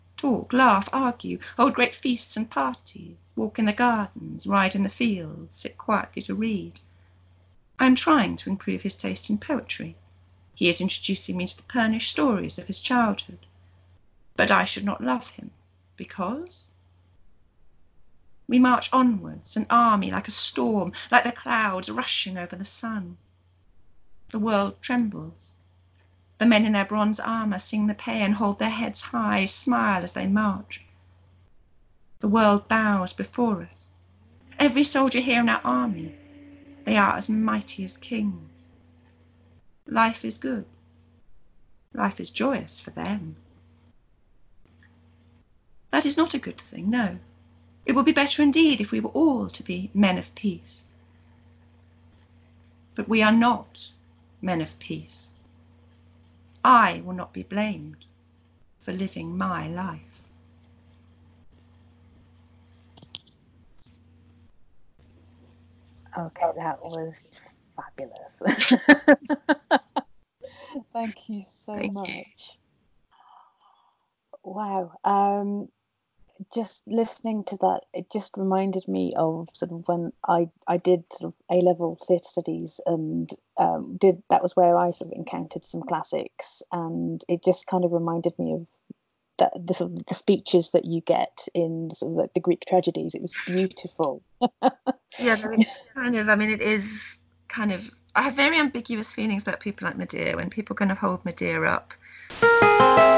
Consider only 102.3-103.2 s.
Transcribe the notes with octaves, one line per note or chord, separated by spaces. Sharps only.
A#4
G#4
C4
E5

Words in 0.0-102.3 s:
talk, laugh, argue, hold great feasts and parties, walk in the gardens, ride in the fields, sit quietly to read. I am trying to improve his taste in poetry. He is introducing me to the Pernish stories of his childhood. But I should not love him, because we march onwards, an army like a storm, like the clouds rushing over the sun. The world trembles. The men in their bronze armour sing the paean, hold their heads high, smile as they march. The world bows before us. Every soldier here in our army, they are as mighty as kings. Life is good. Life is joyous for them. That is not a good thing, no. It would be better indeed if we were all to be men of peace. But we are not men of peace. I will not be blamed for living my life. Okay, that was fabulous. Thank you so Thank much. you. Wow. Um, just listening to that, it just reminded me of sort of when I I did sort of A level theatre studies and um, did that was where I sort of encountered some classics, and it just kind of reminded me of that the sort of the speeches that you get in sort of the Greek tragedies. It was beautiful. Yeah, it's kind of, I mean, it is kind of, I have very ambiguous feelings about people like Medea when people kind of hold Medea up